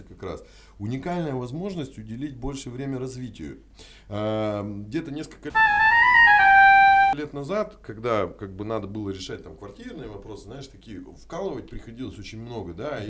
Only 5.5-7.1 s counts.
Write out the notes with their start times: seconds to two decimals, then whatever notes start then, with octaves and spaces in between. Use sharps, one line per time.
5.55 A5
5.67 G#5
5.79 A5
5.91 A#5
6.02 B5
6.14 A#5
6.27 G#5
6.39 G5